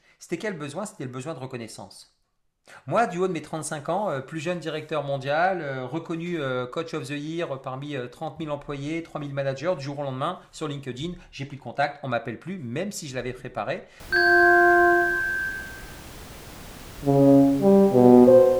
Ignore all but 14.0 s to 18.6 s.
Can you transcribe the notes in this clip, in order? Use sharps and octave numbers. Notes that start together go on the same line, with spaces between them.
F4 G6 G#6
C#3
G3
B2
C5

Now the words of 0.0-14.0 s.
C'était quel besoin? C'était le besoin de reconnaissance. Moi, du haut de mes 35 ans, euh, plus jeune directeur mondial, euh, reconnu euh, coach of the year parmi 30 000 employés, 3 000 managers, du jour au lendemain, sur LinkedIn, j'ai plus de contact, on m'appelle plus, même si je l'avais préparé.